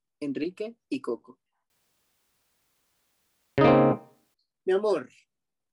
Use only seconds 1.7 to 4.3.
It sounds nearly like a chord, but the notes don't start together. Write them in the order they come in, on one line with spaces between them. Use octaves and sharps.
C#3 D#4 A#3 C4